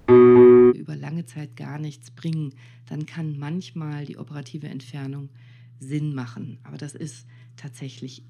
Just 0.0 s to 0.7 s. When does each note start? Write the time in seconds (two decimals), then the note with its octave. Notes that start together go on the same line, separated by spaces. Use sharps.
0.08 B2
0.35 B2